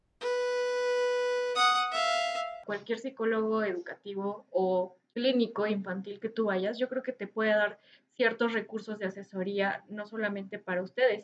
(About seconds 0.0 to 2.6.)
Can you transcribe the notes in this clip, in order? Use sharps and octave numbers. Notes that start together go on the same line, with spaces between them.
B4
F#5 D#6
E5 F5